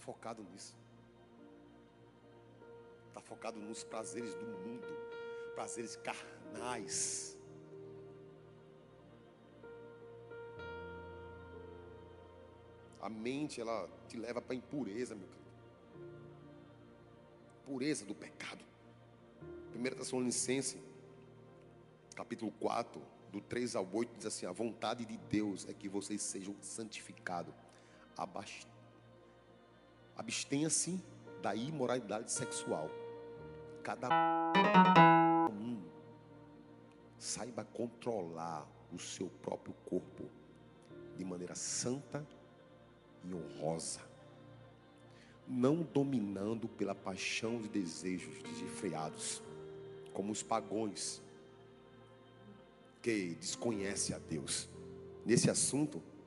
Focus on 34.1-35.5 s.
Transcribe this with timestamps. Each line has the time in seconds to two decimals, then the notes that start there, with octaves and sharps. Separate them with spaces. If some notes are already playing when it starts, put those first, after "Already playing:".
Already playing: E3
34.55 G3
34.64 G#3
34.74 F#3
34.85 F#3
34.96 E3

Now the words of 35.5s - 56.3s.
um saiba controlar o seu próprio corpo de maneira santa e honrosa, não dominando pela paixão de desejos desenfreados, como os pagões que desconhecem a Deus. Nesse assunto,